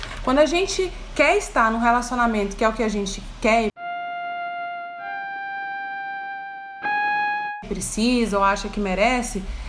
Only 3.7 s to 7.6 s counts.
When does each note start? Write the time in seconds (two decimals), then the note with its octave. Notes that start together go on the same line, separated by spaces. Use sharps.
3.79 F5
5.01 G5
6.83 G#5